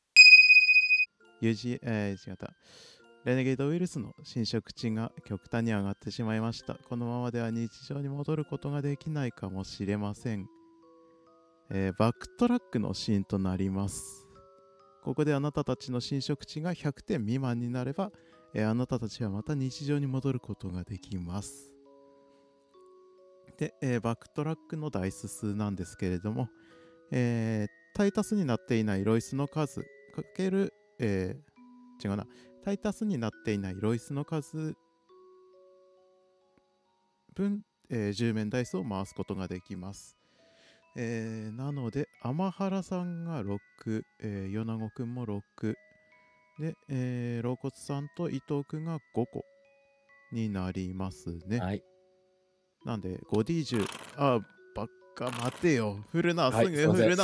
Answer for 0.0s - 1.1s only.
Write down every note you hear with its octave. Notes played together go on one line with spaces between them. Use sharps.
D#7